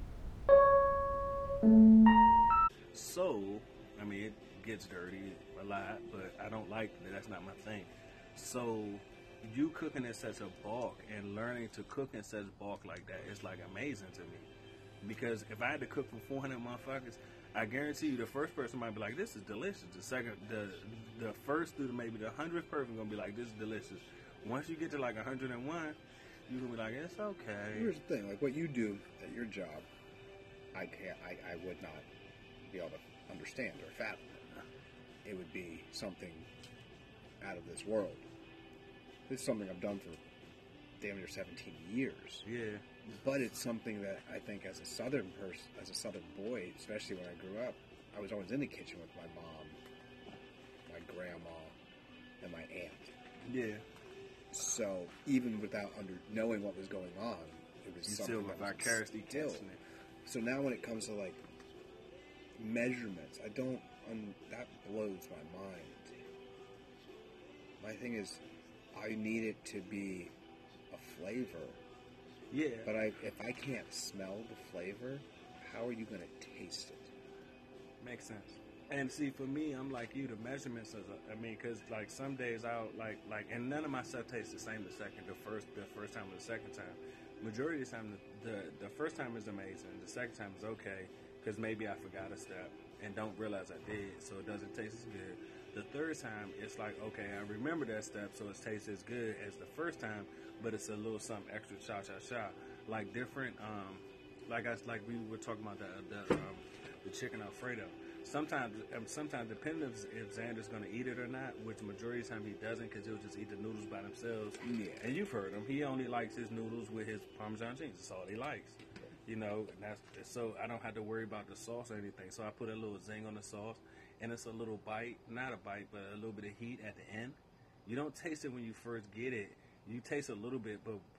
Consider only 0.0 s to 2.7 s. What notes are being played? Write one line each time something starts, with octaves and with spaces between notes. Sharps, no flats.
C#5
A3
A#5
E6